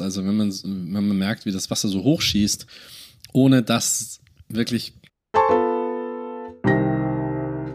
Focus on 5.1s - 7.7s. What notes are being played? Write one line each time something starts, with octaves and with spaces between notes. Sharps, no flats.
A4 C5 G#5 A5 C6 C#6
B3 F4 A4
C2 C3 D#3 A#6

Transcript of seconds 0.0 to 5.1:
Also wenn man, wenn man merkt, wie das Wasser so hochschießt, ohne dass wirklich